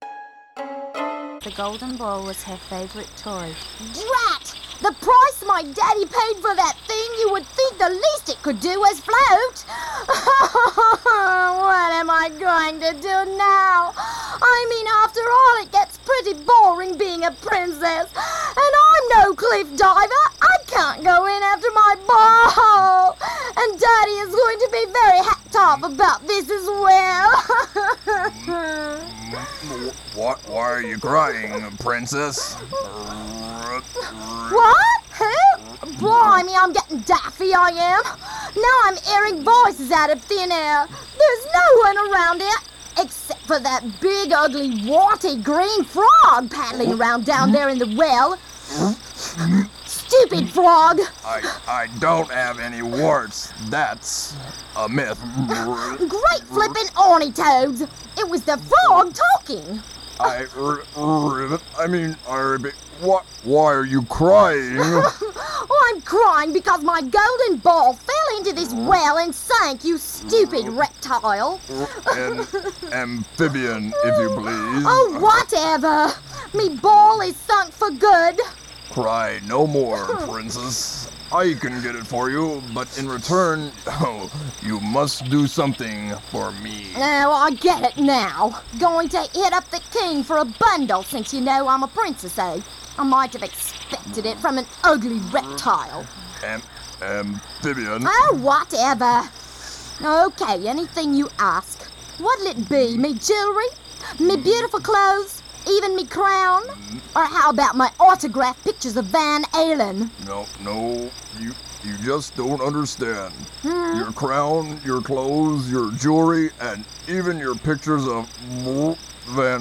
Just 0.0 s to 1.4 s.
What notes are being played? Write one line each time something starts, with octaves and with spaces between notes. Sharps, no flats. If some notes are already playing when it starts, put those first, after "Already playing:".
G#5
C4 C#4
D4 C5 D#5 E5